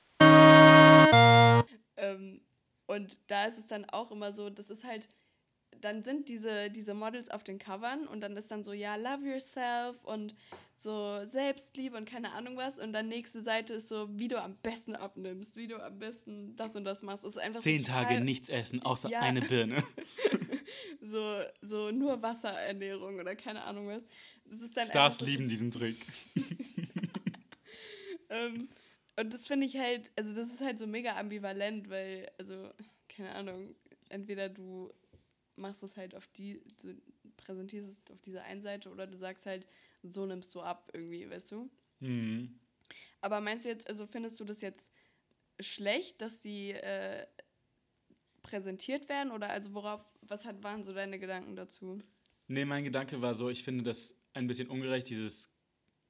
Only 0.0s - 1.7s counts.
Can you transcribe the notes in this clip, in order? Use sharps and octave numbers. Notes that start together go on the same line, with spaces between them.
D#3 C#4 D#4
A#2 F5